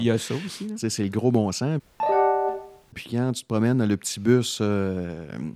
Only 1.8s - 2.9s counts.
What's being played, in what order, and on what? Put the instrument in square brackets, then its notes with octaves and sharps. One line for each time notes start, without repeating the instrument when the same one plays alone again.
[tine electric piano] A5
D5
D#5
G4
F#5